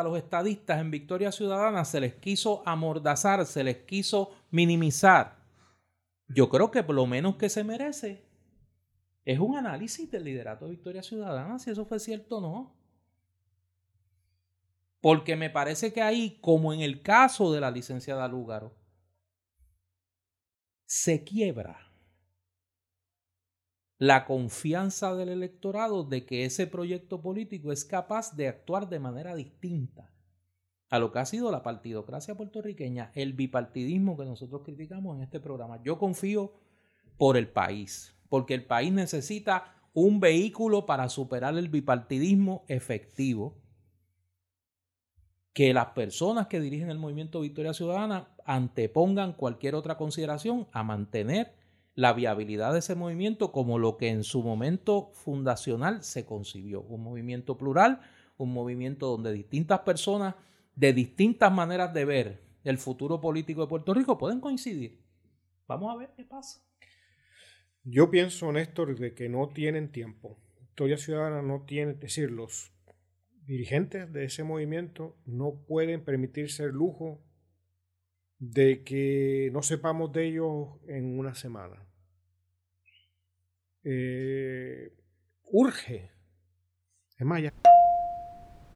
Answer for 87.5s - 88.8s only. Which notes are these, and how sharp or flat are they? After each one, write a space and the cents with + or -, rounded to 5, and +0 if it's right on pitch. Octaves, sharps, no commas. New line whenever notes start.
F5 +0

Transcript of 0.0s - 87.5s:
los estadistas en Victoria Ciudadana, se les quiso amordazar, se les quiso minimizar, yo creo que por lo menos que se merece. Es un análisis del liderato de Victoria Ciudadana, si eso fue cierto o no. Porque me parece que ahí, como en el caso de la licenciada Lúgaro, se quiebra la confianza del electorado de que ese proyecto político es capaz de actuar de manera distinta a lo que ha sido la partidocracia puertorriqueña, el bipartidismo que nosotros criticamos en este programa. Yo confío por el país, porque el país necesita un vehículo para superar el bipartidismo efectivo, que las personas que dirigen el movimiento Victoria Ciudadana antepongan cualquier otra consideración a mantener la viabilidad de ese movimiento como lo que en su momento fundacional se concibió, un movimiento plural, un movimiento donde distintas personas de distintas maneras de ver el futuro político de Puerto Rico pueden coincidir. Vamos a ver qué pasa. Yo pienso, Néstor, de que no tienen tiempo. Victoria Ciudadana no tiene, es decir, los dirigentes de ese movimiento no pueden permitirse el lujo de que no sepamos de ellos en una semana. Eh, urge, es más, ya